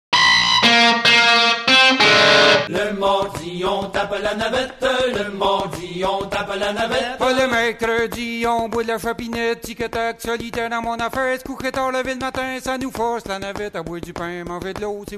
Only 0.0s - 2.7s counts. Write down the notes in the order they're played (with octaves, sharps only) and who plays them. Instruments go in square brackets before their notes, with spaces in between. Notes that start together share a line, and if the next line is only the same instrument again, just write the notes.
[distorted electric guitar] B5 C6
A#3
A#3
C4
D3 G#3